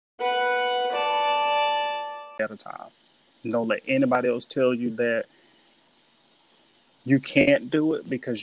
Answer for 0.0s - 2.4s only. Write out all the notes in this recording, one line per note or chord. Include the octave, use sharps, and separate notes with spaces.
B4 F#5
D5 A5